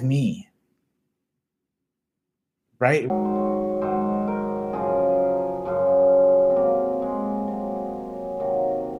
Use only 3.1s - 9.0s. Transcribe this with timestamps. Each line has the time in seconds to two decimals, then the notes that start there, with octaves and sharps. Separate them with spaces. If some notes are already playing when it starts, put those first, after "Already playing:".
Already playing: G#2 D#3 F#3
3.25 C5
3.36 C#5
3.81 G#2 D#3 F#3 C5
4.28 A#4
4.73 F#2 C#3 F3 G#4
5.65 F#2 C#3 F3
6.50 C4
6.56 C3 F#3 A#3
7.02 G#3
7.48 C3 F#3
8.39 C3 D#3 F#3 A#3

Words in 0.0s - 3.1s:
me. Right?